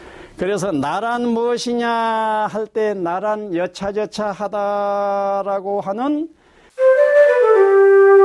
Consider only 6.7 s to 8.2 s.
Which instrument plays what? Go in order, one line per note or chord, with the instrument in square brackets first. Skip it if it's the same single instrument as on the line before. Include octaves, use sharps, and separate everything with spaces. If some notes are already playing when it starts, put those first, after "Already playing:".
[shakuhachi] C5
D5
D5
B4
A4
G4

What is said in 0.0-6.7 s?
그래서 나란 무엇이냐 할 때 나란 여차저차 하다라고 하는